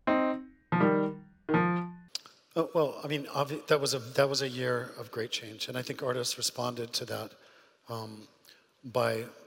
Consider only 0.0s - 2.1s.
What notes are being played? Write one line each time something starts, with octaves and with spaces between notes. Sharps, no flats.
C4 D#4
F3
D#3 G3
D#3
F3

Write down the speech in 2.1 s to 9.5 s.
Oh, well, I mean, obvi- that was a that was a year of great change, and I think artists responded to that um, by